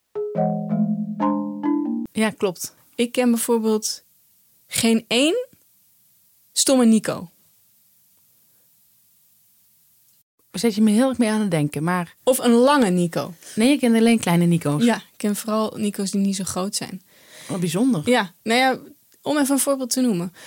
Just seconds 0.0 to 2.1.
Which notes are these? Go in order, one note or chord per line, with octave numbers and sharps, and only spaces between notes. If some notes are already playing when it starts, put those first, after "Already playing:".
G#4
E3 G#3 C#5 D#5 F#5
E3 G#3 A3
G#3 D4 C5 G#5 A#5 C6
D4 E4
A#3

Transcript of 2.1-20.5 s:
Ja, klopt. Ik ken bijvoorbeeld geen één stomme Nico. Zet je me heel erg mee aan het denken. Maar Of een lange Nico. nee, ik ken alleen kleine Nico's. Ja, ik ken vooral Nico's die niet zo groot zijn. Wat bijzonder. Ja, nou ja, om even een voorbeeld te noemen.